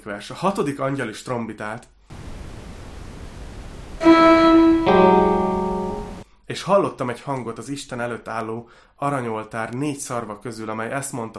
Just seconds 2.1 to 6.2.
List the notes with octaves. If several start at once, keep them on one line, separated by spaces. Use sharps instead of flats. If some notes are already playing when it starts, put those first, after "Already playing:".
E4
F#3 G#3 G4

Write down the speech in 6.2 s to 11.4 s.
és hallottam egy hangot az Isten előtt álló aranyoltár négy szarva közül, amely ezt mondta